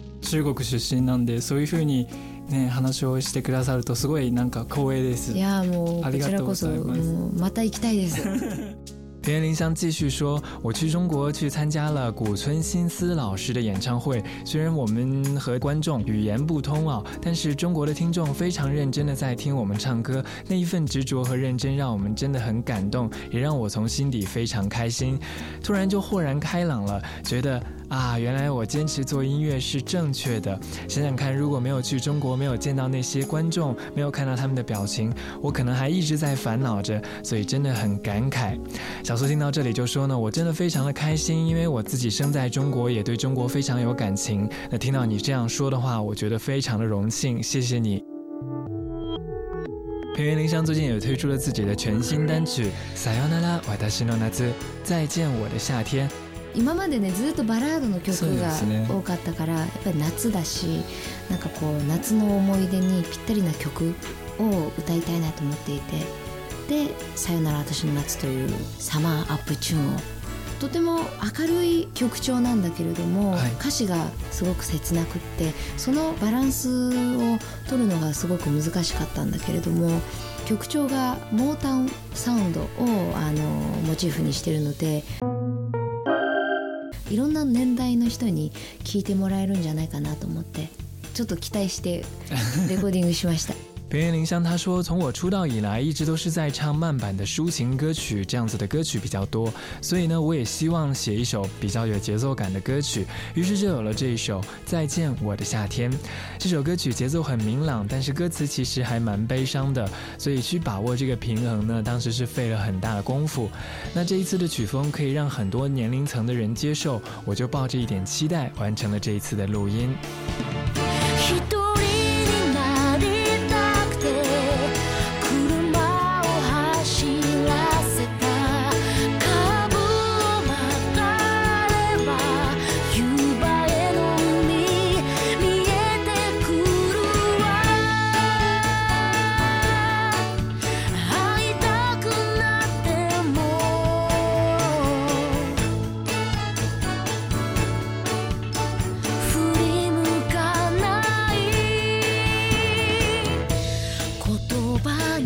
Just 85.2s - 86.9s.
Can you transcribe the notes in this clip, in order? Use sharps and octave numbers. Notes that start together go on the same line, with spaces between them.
A#2 B3
A#4
C#4 E4 G4 D#5 F5 G6